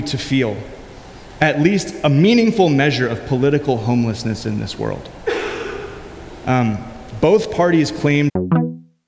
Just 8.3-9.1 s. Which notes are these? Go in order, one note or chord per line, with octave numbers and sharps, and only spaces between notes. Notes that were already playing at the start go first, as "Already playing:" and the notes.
F#2
E3 B3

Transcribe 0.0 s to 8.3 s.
to feel at least a meaningful measure of political homelessness in this world. Um, both parties claim